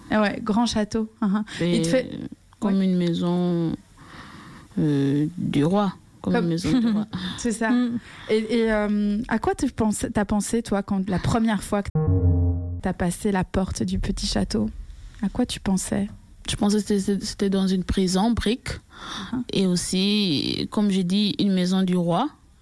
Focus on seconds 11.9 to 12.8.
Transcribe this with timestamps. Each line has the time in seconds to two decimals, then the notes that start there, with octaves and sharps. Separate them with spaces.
11.95 D#3
12.07 F#2
12.19 F2